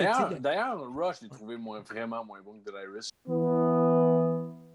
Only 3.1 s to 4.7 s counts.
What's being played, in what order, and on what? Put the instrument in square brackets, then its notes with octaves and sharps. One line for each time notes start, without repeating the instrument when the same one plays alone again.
[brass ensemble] E3 B3